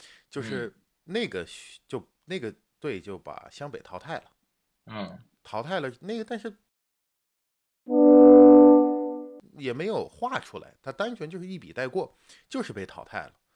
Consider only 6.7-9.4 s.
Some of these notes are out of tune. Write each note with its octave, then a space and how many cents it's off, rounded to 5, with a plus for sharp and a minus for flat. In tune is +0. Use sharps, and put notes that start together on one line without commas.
B3 +0 D4 +10